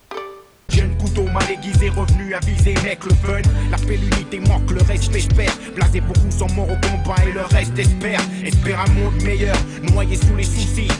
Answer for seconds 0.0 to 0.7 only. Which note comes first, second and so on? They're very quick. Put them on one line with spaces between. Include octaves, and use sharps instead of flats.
G4 A4 D5